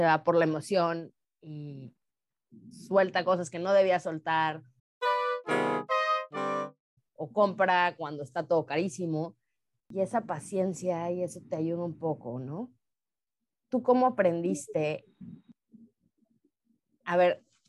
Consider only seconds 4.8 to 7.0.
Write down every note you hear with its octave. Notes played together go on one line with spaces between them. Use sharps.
B4 D5
C3 D#3 G3 B3 F4 G#4
C5 D#5
D3 G3 C4 B4 D5